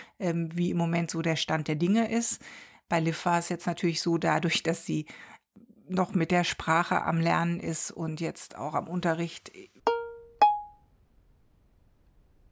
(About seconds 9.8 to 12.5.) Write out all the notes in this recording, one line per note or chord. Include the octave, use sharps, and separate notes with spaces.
A#4
G#5